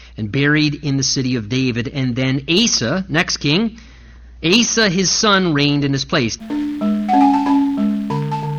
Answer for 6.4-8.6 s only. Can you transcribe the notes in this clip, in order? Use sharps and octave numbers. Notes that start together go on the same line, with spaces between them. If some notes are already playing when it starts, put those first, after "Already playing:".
Already playing: A3
D4
G#3
C#4 F#5
G#5
A5
C#4 B5
G#3
D3 B5
A5
D3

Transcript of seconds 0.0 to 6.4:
and buried in the city of David. And then Asa, next king, Asa, his son, reigned in his place.